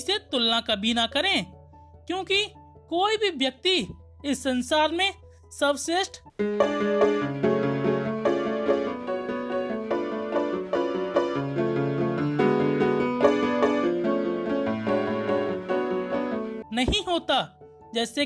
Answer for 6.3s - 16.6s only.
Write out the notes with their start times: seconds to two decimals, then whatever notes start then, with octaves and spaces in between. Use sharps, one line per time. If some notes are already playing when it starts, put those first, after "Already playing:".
6.39 G#3
6.60 D4 G#4 D5
6.80 G#3
7.01 D4 G#4 D5
7.21 C#3
7.43 F#3 A3 C#4 G#4
7.63 C#3
7.84 F#3 A3 C#4 G#4
8.05 A3
8.25 C#4 F4 G#4 D5
8.45 A3
8.66 C#4 F4 G#4 D5
8.87 B3
9.07 F#4 C#5
9.29 B3
9.50 F#4 C#5
9.69 A3
9.91 D4 F4 B4 D5
10.12 A3
10.32 D4 F4 B4 D5
10.53 F#3
10.73 C#4 F4 B4 D5
10.94 F#3
11.14 C#4 F4 B4 D5
11.35 C#3
11.56 F3 A3
11.76 C#3
11.98 F3 A3
12.18 D3
12.39 G#3 B3 F#4
12.60 D3
12.80 G#3 B3 F#4
13.00 B3
13.21 D4 G#4 D5
13.43 B3
13.62 D4 G#4 D5
13.83 F3
14.04 A3 C#4
14.25 F3
14.46 A3 C#4
14.66 A2
14.87 G#3 D4 F#4 C#5
15.07 A2
15.27 G#3 D4 F#4 C#5
15.48 F#3
15.69 B3 D4 F#4 C#5
15.90 F#3
16.10 B3 D4 F#4 C#5
16.31 A3